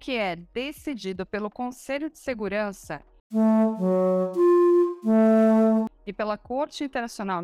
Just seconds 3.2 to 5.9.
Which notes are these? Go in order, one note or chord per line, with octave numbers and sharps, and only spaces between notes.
A3
F#3
F4
A3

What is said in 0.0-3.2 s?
que é decidido pelo Conselho de Segurança